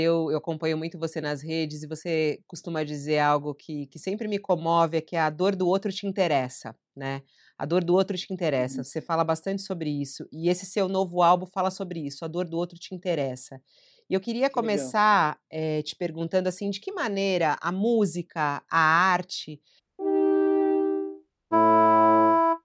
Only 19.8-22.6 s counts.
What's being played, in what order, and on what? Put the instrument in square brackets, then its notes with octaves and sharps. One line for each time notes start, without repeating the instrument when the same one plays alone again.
[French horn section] D#4 G4
[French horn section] A2 [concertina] E4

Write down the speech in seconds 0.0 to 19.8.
eu, eu acompanho muito você nas redes e você costuma dizer algo que, que sempre me comove, é que a dor do outro te interessa, né? A dor do outro te interessa. Uhum. Você fala bastante sobre isso. E esse seu novo álbum fala sobre isso. A dor do outro te interessa. E eu queria começar é, te perguntando assim, de que maneira a música, a arte,